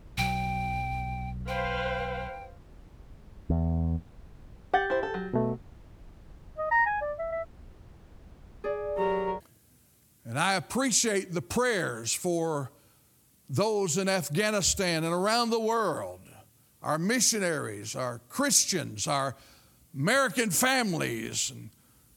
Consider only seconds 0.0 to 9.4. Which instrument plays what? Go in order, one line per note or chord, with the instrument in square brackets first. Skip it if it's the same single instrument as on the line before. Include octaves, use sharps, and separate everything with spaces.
[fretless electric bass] B1 F#3 [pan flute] G5
[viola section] B4 C5 F5 [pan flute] G5
[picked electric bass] E2
[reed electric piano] G4 G6 A6 [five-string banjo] F#5
[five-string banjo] E4 C5
A4
F#3
[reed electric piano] B2 A3
[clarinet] D#5
A#5
G#5
D5
E5
E5
[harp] G#4 D5
[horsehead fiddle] F#3 A#4 [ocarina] G4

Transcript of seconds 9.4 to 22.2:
And I appreciate the prayers for those in Afghanistan and around the world, our missionaries, our Christians, our American families, and